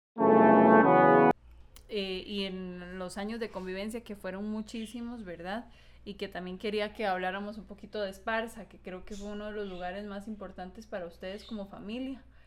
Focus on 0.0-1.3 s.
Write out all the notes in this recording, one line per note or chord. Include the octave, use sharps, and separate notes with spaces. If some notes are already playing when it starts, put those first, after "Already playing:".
G1 F#2 C#3 E3 A3
E2 C#3 F#3 B3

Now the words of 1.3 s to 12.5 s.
eh, y en los años de convivencia que fueron muchísimos, ¿verdad? Y que también quería que habláramos un poquito de Esparza, que creo que fue uno de los lugares más importantes para ustedes como familia